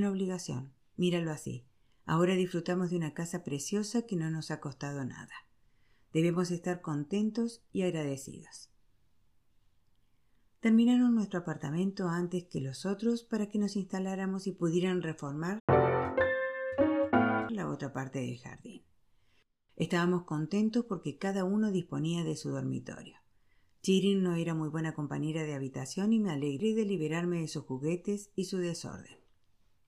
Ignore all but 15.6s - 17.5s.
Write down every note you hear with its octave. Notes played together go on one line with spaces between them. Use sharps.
F1 F#4 G4 A4 D5
C5 A6
C#4 D#4
A2 B3 F5 G5 F6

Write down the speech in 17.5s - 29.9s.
la otra parte del jardín. Estábamos contentos porque cada uno disponía de su dormitorio. Chirin no era muy buena compañera de habitación y me alegré de liberarme de sus juguetes y su desorden.